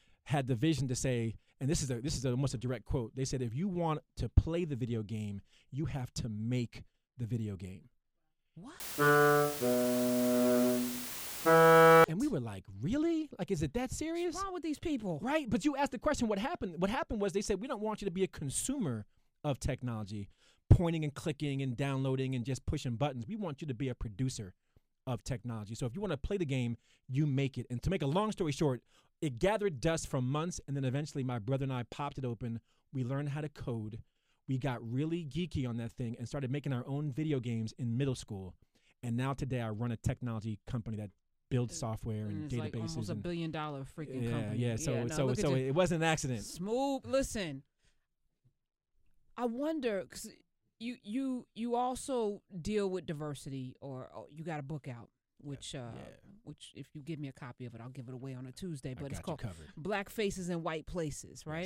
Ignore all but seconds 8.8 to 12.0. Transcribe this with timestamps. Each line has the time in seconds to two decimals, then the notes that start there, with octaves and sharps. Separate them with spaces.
9.00 D3
9.61 B2
11.46 E3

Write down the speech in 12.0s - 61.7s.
And we were like, really? Like, is it that serious? What's wrong with these people? Right, but you asked the question. What happened? What happened was they said we don't want you to be a consumer of technology, pointing and clicking and downloading and just pushing buttons. We want you to be a producer of technology. So if you want to play the game, you make it. And to make a long story short, it gathered dust for months, and then eventually my brother and I popped it open. We learned how to code. We got really geeky on that thing and started making our own video games in middle school. And now today I run a technology company that builds software and, And it's databases. like almost a billion dollar freaking yeah, company. yeah. So, no, so, so it wasn't an accident. smooth. Listen, I wonder because you you you also deal with diversity, or oh, you got a book out, which uh, yeah. which if you give me a copy of it, I'll give it away on a Tuesday. But it's called. Black Faces in White Places, right?